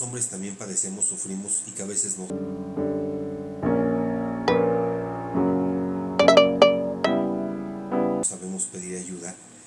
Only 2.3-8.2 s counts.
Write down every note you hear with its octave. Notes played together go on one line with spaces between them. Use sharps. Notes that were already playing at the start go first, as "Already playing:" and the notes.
Already playing: F#2 D3 G3
F#2 D3 G3
A#1 A#2 A#3 C#4
A#1 A#2 A#3 C#4 B4
F#2 C#3 F#3 A#3
F#2 C#3 F#3 A#3 D5
E5
D5
D5
C#3 G3 B3 E4 E5
C#3 G3 B3 E4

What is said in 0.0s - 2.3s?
hombres también padecemos, sufrimos y que a veces no